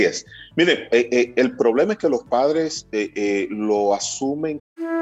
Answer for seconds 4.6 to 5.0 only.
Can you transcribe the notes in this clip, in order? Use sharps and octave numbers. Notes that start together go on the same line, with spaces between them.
E4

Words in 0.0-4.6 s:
es. Miren, eh, eh, el problema es que los padres eh, lo asumen